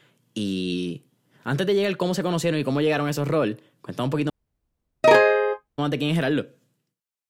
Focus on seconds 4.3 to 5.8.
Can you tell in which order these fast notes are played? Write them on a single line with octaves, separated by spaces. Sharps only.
D#5 A#4 G#4 C5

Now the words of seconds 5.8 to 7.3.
más de quién es Gerardo.